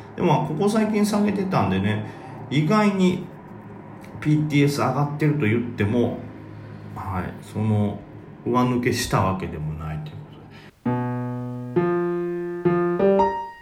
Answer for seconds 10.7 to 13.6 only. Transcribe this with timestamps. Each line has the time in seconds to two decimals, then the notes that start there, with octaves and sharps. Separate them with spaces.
10.86 B2
11.76 F3
12.65 F3
12.99 G3
13.19 A#5